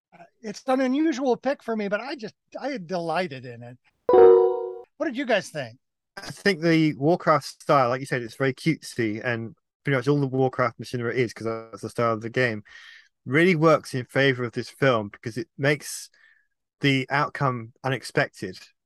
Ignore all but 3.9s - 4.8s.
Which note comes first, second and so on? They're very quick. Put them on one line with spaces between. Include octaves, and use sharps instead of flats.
B4 F#4 A#4